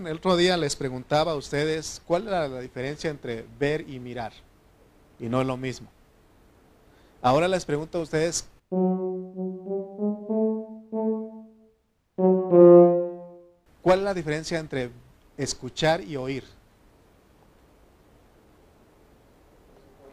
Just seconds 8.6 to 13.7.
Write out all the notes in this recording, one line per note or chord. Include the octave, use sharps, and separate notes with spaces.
F#3
F#3
G3
G#3
A3
A3
F#3
F3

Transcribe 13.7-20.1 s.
¿Cuál es la diferencia entre escuchar y oír?